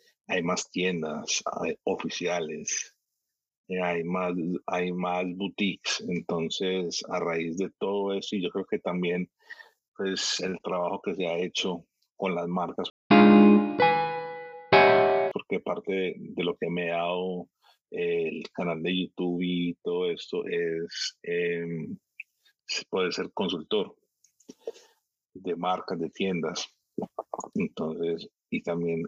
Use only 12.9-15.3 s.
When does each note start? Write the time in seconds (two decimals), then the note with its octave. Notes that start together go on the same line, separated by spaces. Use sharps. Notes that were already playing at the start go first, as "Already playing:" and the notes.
13.11 G#3 D4 D#4 F4 G#4 F5
13.80 B4 G#5
14.73 G4 C#5 D#5 E5 F#5 G#5